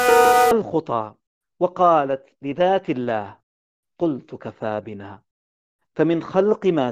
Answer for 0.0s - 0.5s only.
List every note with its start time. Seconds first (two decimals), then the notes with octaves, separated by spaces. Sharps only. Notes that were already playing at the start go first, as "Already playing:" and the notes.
Already playing: B3
0.08 A#4
0.25 A#4
0.34 B3